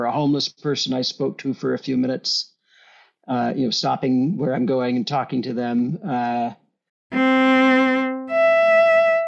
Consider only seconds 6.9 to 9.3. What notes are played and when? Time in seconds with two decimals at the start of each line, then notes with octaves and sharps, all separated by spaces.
7.14 C4
8.32 E5